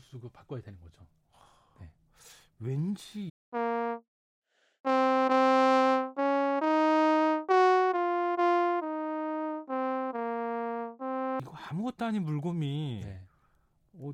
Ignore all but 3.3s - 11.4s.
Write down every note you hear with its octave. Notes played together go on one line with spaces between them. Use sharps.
A#3
C4
C4
C#4
D#4
F#4
F4
F4
D#4
C4
A#3
C4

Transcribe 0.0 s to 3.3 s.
쓰고 바꿔야 되는 거죠. 네. 왠지